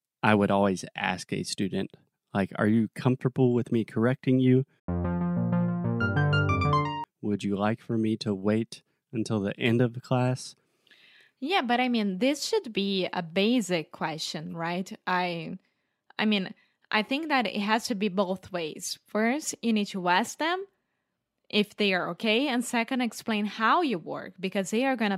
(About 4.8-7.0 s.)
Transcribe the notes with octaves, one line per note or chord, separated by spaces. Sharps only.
F2
F3
F3
A#2
F3
F3
A#2
G2 F6
D3 G6
G2 F6
F2 D6
D6
D3
C6
A#5